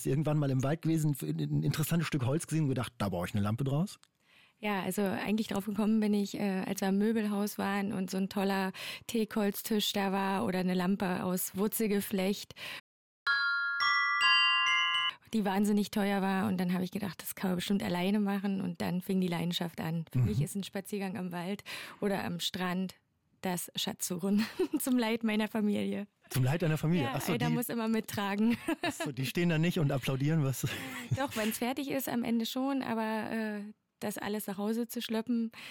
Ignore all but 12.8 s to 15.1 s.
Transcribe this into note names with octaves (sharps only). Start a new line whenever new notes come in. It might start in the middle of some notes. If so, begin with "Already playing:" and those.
C#6 F6 G#6
C#6 D6 B6
C6 G#6 F7
C7 F#7
F#7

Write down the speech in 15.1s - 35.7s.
die wahnsinnig teuer war. Und dann habe ich gedacht, das kann man bestimmt alleine machen. Und dann fing die Leidenschaft an. Für mhm. mich ist ein Spaziergang am Wald oder am Strand das Schatzsuchen zum Leid meiner Familie. Zum Leid einer Familie. Ja, Achso, einer die, muss immer mittragen. Achso, die stehen da nicht und applaudieren, was. Doch, wenn es fertig ist, am Ende schon, aber äh, das alles nach Hause zu schleppen